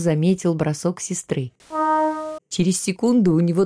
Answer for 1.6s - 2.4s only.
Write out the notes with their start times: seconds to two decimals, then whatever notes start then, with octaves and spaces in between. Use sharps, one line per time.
1.73 D#4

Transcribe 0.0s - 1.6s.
заметил бросок сестры.